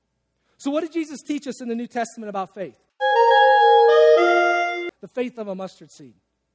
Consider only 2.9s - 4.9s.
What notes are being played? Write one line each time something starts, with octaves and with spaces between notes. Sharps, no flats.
C5 G#5
A#4 A#5
C5 G#5
A#4
D#5
F4 F5